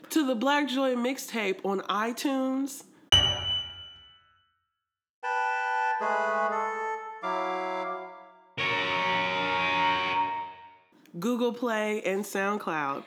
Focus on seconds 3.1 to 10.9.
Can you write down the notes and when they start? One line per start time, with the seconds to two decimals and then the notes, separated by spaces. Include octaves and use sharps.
3.12 F#7
5.23 B4 G5 A5
6.01 G#3 A3 G#4 B4
6.51 A4
7.23 F#3 E4 F5 D6
8.59 A#4 C#5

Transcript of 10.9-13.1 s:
Google Play, and SoundCloud,